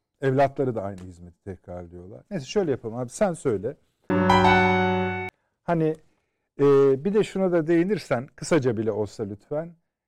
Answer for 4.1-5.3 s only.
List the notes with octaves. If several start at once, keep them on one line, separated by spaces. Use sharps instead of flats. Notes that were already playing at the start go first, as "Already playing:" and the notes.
Already playing: G2 F#3
G5 B5
F#5 A5